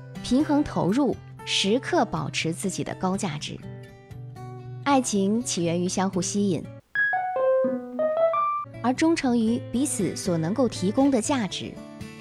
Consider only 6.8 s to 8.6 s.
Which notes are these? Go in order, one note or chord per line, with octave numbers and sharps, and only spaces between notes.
G#6
F#5
C5
B3
D#5
E5
D6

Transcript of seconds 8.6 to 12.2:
而忠诚于彼此所能够提供的价值。